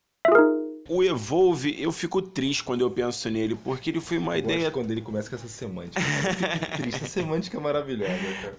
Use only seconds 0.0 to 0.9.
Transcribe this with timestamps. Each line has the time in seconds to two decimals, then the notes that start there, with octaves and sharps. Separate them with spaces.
0.25 E5
0.28 F4
0.32 G#4
0.35 A#4
0.38 D#4